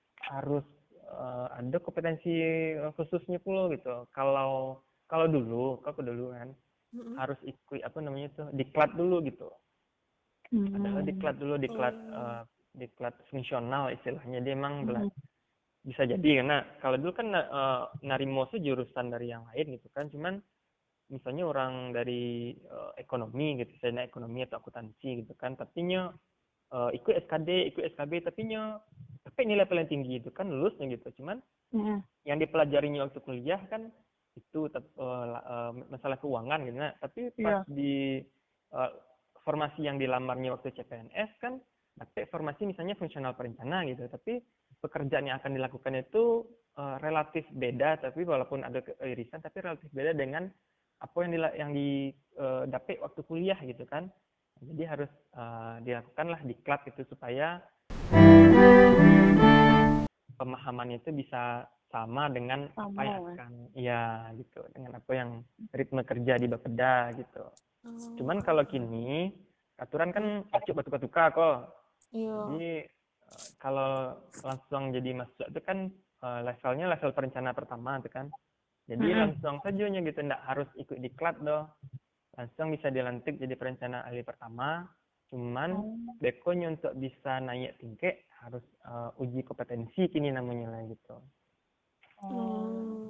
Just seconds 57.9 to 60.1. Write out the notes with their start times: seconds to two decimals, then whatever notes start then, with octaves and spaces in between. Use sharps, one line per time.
58.11 G2 E3 G3 E4
58.52 G3 B3 G4 B4
58.95 E3 G3 D4
59.37 D3 A3 D4 A4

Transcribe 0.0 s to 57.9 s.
harus eh, ada kompetensi eh, khususnya pula gitu. Kalau kalau dulu kalau dulu kan Mm-mm. harus ikut apa namanya tuh diklat dulu gitu adalah Hmm. diklat dulu diklat Oh. eh, diklat fungsional istilahnya dia emang Hmm. bisa jadi karena kalau dulu kan eh, narimo itu jurusan dari yang lain gitu kan cuman misalnya orang dari eh, ekonomi gitu misalnya ekonomi atau akuntansi gitu kan tapi nya eh, ikut SKD ikut SKB tapi nya tapi nilai paling tinggi itu kan lulusnya gitu cuman Hmm. yang dipelajarinya waktu kuliah kan itu eh, la- eh, masalah keuangan gitu nah tapi pas Iya. di eh, formasi yang dilamarnya waktu CPNS kan dapat formasi misalnya fungsional perencana gitu tapi pekerjaan yang akan dilakukan itu eh, relatif beda tapi walaupun ada keirisan tapi relatif beda dengan apa yang dila- yang di eh, dapat waktu kuliah gitu kan jadi harus eh, dilakukanlah diklat gitu supaya